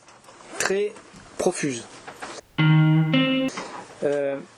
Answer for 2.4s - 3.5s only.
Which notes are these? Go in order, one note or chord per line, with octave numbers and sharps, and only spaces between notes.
D#3
C4